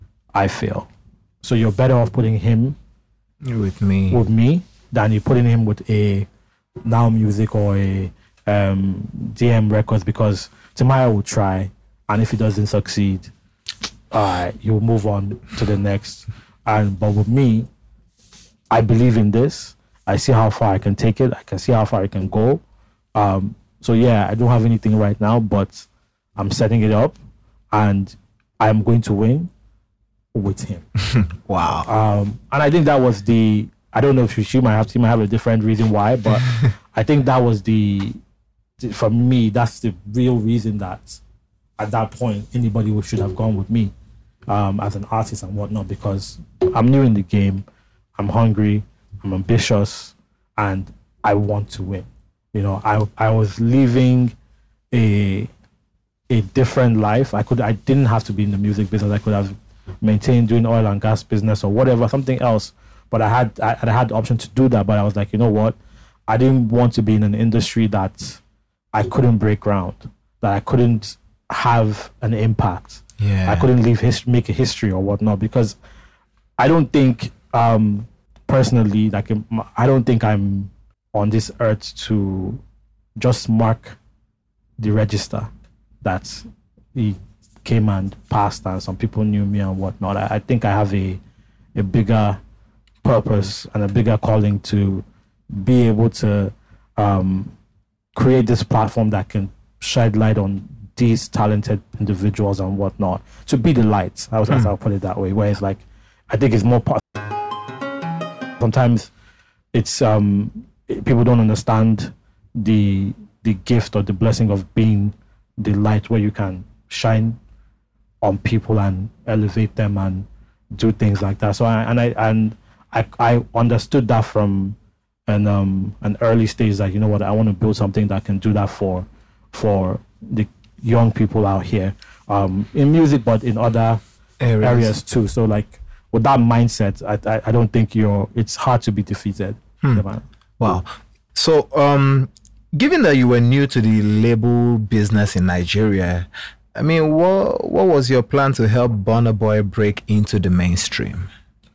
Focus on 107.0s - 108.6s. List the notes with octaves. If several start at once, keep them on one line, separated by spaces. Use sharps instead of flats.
G#2
G#4
C6
C3
C#4
E3
D#5
C4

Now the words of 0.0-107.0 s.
I fail. So you're better off putting him With me. with me than you putting him with a now music or a um, DM records because Timaya will try, and if he doesn't succeed, right, you'll move on to the next. And but with me, I believe in this. I see how far I can take it. I can see how far I can go. Um, so yeah, I don't have anything right now, but I'm setting it up, and I'm going to win with him. Wow. Um, and I think that was the. I don't know if she, she might have she might have a different reason why, but I think that was the, the. For me, that's the real reason that, at that point, anybody should have gone with me, um, as an artist and whatnot, because I'm new in the game, I'm hungry, I'm ambitious, and I want to win. You know, I I was living a a different life. I could I didn't have to be in the music business. I could have maintained doing oil and gas business or whatever, something else. But I had I, I had the option to do that. But I was like, you know what? I didn't want to be in an industry that I couldn't break ground, that I couldn't have an impact. Yeah. I couldn't leave his, make a history or whatnot because I don't think um personally like I don't think I'm on this earth to just mark the register that he came and passed and some people knew me and whatnot. I, I think I have a a bigger purpose and a bigger calling to be able to um, create this platform that can shed light on these talented individuals and whatnot to be the light. I was I'll put it that way. Where it's like, I think it's more part.